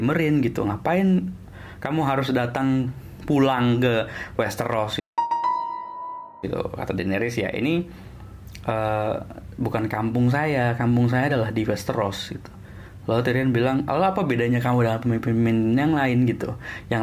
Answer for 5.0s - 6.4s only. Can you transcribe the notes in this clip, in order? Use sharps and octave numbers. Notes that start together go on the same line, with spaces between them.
A#5
A#5
B5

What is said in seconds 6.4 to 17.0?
gitu? Kata Daenerys ya ini uh, bukan kampung saya, kampung saya adalah di Westeros gitu. Lalu Tyrion bilang, lalu apa bedanya kamu dengan pemimpin yang lain gitu? Yang